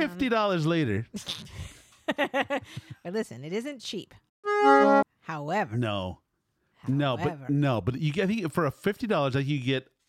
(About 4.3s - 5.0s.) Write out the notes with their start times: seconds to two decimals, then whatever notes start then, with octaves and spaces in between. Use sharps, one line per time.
4.46 G#4
4.63 C#4
4.80 G#3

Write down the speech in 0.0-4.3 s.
Fifty dollars later. But listen, it isn't cheap.